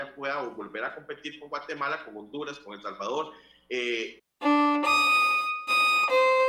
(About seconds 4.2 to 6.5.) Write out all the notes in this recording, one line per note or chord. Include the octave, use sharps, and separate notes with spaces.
D4
D#6
D#6
C5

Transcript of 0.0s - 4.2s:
ya pueda volver a competir con Guatemala, con Honduras, con El Salvador, eh,